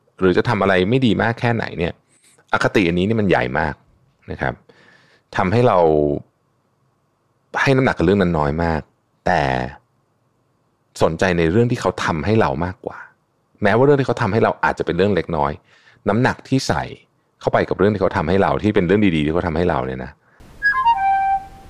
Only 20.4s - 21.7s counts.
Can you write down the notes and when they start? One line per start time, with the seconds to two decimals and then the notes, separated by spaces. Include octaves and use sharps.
20.64 G#6
20.74 C6
20.84 A#5
20.95 G5